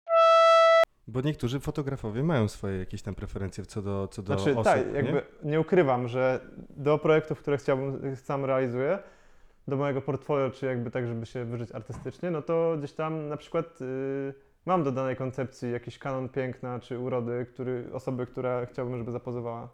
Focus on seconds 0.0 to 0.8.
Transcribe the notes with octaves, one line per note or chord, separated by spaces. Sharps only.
E5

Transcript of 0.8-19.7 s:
Bo niektórzy fotografowie mają swoje jakieś tam preferencje co do, co do znaczy, osób, tak, jakby nie? nie ukrywam, że do projektów, które chciałbym, sam realizuję, do mojego portfolio, czy jakby tak, żeby się wyżyć artystycznie, no to gdzieś tam na przykład yy, mam do danej koncepcji jakiś kanon piękna czy urody, który, osoby, która chciałbym, żeby zapozowała.